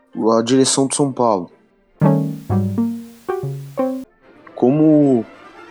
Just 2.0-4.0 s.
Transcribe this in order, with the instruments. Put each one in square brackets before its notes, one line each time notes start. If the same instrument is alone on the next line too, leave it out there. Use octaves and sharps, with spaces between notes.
[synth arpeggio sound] D#3 G3 A3 C#4
G#2 F#3 G3
A#3
F#4 G4
C#3
C4 C#5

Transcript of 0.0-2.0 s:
a direção do São Paulo,